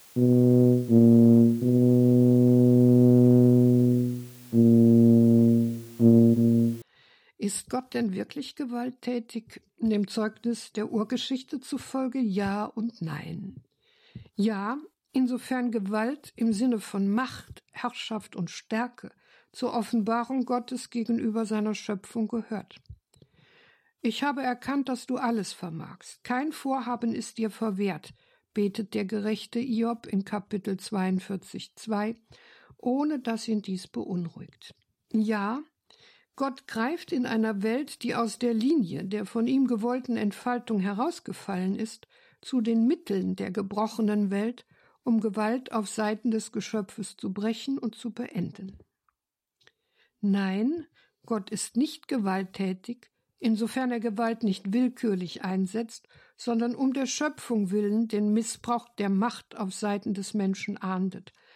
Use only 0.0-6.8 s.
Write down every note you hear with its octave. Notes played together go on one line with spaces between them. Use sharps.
B2
A#2
B2
A#2
A#2
A#2